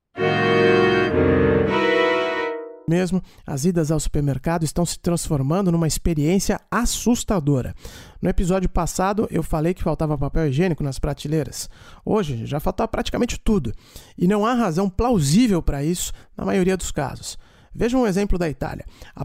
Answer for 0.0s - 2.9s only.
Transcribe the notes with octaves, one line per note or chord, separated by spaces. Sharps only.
C2 A2 D#3 F4 F#4 G6
C2 F2 B2 D3 D#3 F#3
D#4 E4 F#4 A#4 B4 E5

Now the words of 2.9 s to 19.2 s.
mesmo, as idas ao supermercado estão se transformando numa experiência assustadora. No episódio passado, eu falei que faltava papel higiênico nas prateleiras. Hoje, já falta praticamente tudo. E não há razão plausível para isso na maioria dos casos. Veja um exemplo da Itália. A